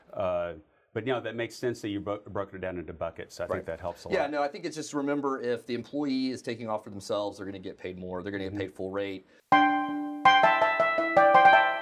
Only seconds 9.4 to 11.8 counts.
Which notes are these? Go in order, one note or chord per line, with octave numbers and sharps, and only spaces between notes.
D4 G5 C6
D4
C5 G5 C6
E5 A5
C5 E5 A5
E5
E4 E5
D5 G5
C5 G5 C6
G5
E5 A5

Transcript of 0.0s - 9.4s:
Uh, but you know that makes sense that you bro- broken it down into buckets. So I think that helps a lot. Yeah, no, I think it's just remember if the employee is taking off for themselves, they're going to get paid more. They're going to get mm-hmm. paid full rate.